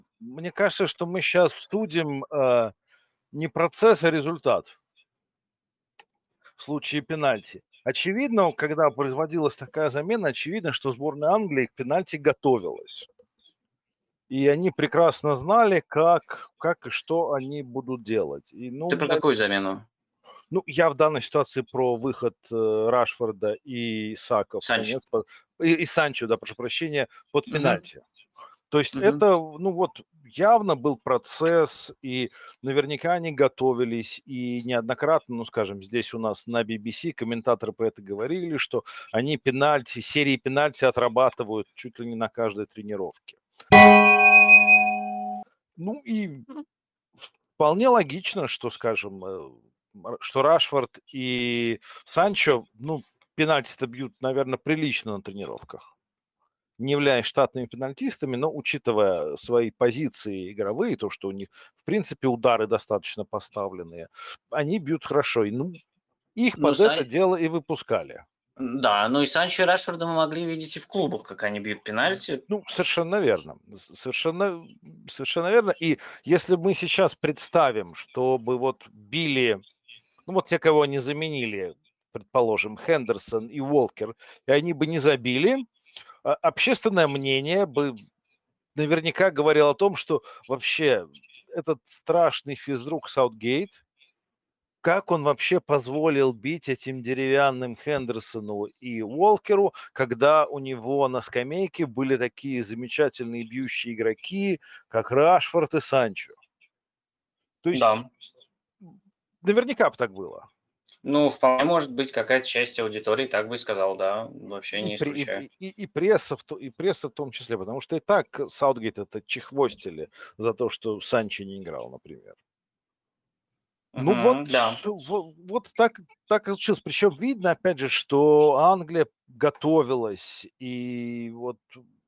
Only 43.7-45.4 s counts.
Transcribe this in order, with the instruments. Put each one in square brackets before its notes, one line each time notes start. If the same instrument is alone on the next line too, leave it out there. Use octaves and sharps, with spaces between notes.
[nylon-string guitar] G#3 [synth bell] F#5 [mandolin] G5 B5 C#6 [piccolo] D#7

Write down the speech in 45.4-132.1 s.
Ну и вполне логично, что, скажем, э, что Рашфорд и Санчо, ну, пенальти-то бьют, наверное, прилично на тренировках не являясь штатными пенальтистами, но учитывая свои позиции игровые, то, что у них, в принципе, удары достаточно поставленные, они бьют хорошо. И, ну, их ну, под Сан... это дело и выпускали. Да, ну и Санчо и Рашфорда мы могли видеть и в клубах, как они бьют пенальти. Ну, совершенно верно. Совершенно, совершенно верно. И если мы сейчас представим, чтобы вот били, ну вот те, кого они заменили, предположим, Хендерсон и Уолкер, и они бы не забили, общественное мнение бы наверняка говорило о том, что вообще этот страшный физрук Саутгейт, как он вообще позволил бить этим деревянным Хендерсону и Уолкеру, когда у него на скамейке были такие замечательные бьющие игроки, как Рашфорд и Санчо. То есть да. наверняка бы так было. Ну, вполне может быть, какая-то часть аудитории так бы и сказал, да, вообще не и, исключаю. И, и, и, пресса в, и пресса в том числе, потому что и так Саутгейт это чехвостили за то, что Санчи не играл, например. Ну uh вот, да. вот, вот так, так и случилось. Причем видно, опять же, что Англия готовилась, и вот